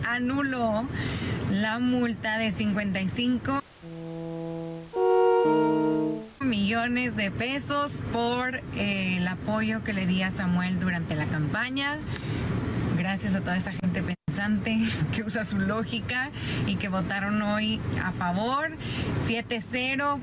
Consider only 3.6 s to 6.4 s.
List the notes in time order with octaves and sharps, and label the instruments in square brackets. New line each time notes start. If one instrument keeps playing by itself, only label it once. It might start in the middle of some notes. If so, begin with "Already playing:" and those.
[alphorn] E3
[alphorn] F#4 [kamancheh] A#4
[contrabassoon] D#3 [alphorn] A3